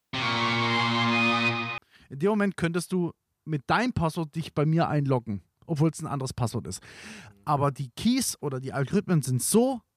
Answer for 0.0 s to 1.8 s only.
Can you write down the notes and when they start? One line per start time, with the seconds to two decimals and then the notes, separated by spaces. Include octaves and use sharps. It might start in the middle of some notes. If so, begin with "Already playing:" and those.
0.14 C3
0.22 A#2 C#6
0.66 C6
1.11 D#6